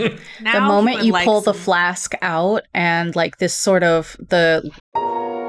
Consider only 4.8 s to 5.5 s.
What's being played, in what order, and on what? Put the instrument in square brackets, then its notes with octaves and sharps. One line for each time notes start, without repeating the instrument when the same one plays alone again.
[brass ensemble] B3 F4 A#4 C#5 [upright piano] A#5